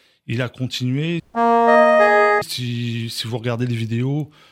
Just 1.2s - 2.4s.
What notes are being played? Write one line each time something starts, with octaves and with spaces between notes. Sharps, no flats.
A#3
D#5
G#4